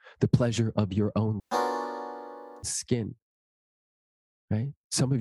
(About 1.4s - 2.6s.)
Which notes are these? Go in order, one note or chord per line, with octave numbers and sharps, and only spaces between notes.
B3 C#4 D4 F4 F#4 A#4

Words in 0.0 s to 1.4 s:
the pleasure of your own